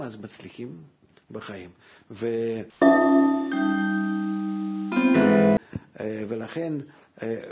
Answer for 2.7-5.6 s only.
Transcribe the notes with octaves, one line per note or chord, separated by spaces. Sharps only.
C#4 D#4 F4 E5 A5
G3 D#4 G6
B3 C4 F4
G#2 E3 A4 B4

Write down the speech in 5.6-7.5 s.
ולכן